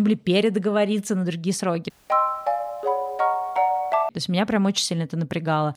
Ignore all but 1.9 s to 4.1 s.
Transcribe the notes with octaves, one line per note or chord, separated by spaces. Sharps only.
D#5 G5 C6 E6
D5 F5 G#5
G#4 C#5 F#5 B5
D#5 F#5 A#5 C#6 F6
D5 F#5 A#5
E5 A5 D6